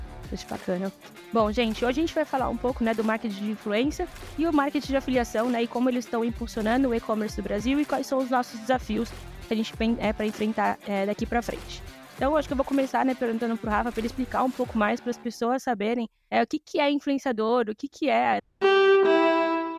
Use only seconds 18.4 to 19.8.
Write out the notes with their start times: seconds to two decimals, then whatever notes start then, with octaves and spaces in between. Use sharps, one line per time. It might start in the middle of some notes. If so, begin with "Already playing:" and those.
18.62 G4
19.06 E4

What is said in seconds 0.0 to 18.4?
Isso bacana. Bom, gente, hoje a gente vai falar um pouco né, do marketing de influência e o marketing de afiliação, né, e como eles estão impulsionando o e-commerce do Brasil e quais são os nossos desafios que a gente tem é, para enfrentar é, daqui para frente. Então, acho que eu vou começar, né, perguntando pro Rafa para ele explicar um pouco mais para as pessoas saberem é, o que, que é influenciador, o que, que é,